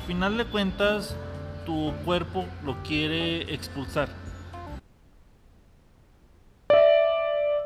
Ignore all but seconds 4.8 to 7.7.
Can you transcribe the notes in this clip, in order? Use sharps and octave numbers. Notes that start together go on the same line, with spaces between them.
D5 E5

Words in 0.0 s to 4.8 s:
final de cuentas tu cuerpo lo quiere expulsar.